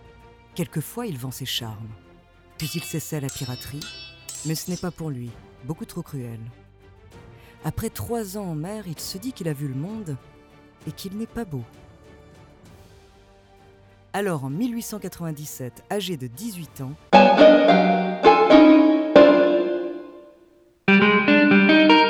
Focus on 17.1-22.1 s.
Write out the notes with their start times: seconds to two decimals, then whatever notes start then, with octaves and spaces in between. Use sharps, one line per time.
17.13 G3 B3 C#5 G#5 A5
17.37 B3 D4 A#4 C#5 D#5
17.68 F#3 G4 F5
18.23 D4 F4 A4 G#5
18.50 C#4 D#4 E4 D#5
19.16 D4 E4 F4 C5 D5
20.88 G3
21.02 G#3
21.28 D4
21.51 G3
21.69 D#4
21.90 A#4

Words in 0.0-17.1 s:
Quelquefois, il vend ses charmes. Puis il s'essaie la piraterie, mais ce n'est pas pour lui, beaucoup trop cruel. Après trois ans en mer, il se dit qu'il a vu le monde et qu'il n'est pas beau. Alors en 1897, âgé de 18 ans,